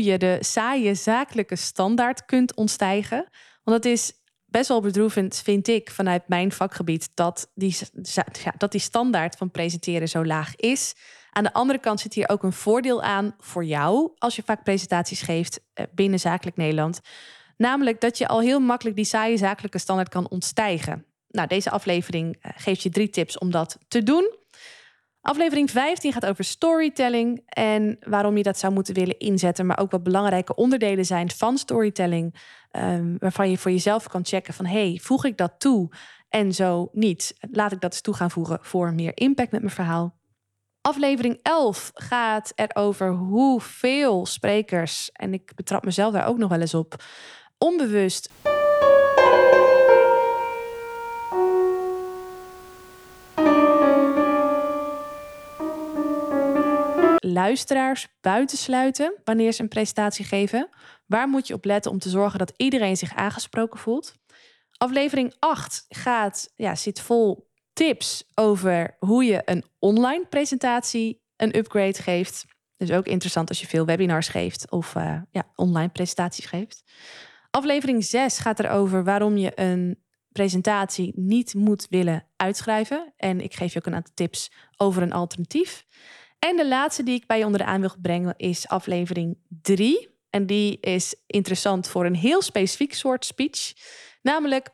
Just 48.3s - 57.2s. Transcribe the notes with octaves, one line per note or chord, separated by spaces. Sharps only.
D5
C#5
C5
B4
C5
C5
A#4
F#4
D#4
D4
C#4
D4
D#4
D4
C#4
D4
F4
E4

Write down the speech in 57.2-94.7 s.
luisteraars buitensluiten wanneer ze een presentatie geven. Waar moet je op letten om te zorgen dat iedereen zich aangesproken voelt? Aflevering 8 gaat, ja, zit vol tips over hoe je een online presentatie een upgrade geeft. Dus ook interessant als je veel webinars geeft of uh, ja, online presentaties geeft. Aflevering 6 gaat erover waarom je een presentatie niet moet willen uitschrijven. En ik geef je ook een aantal tips over een alternatief. En de laatste die ik bij je onder de aan wil brengen is aflevering 3. En die is interessant voor een heel specifiek soort speech. Namelijk